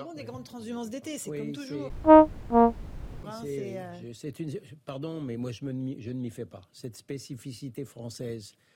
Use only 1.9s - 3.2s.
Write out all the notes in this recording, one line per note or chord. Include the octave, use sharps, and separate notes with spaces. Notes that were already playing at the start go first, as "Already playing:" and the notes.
D#4
A#3